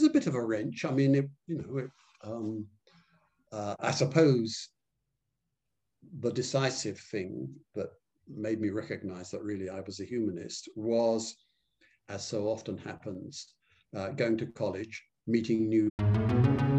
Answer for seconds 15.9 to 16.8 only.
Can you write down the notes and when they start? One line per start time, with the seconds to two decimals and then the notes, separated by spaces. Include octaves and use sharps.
15.99 G#2
16.14 A2
16.29 B2
16.44 C#3
16.58 C#3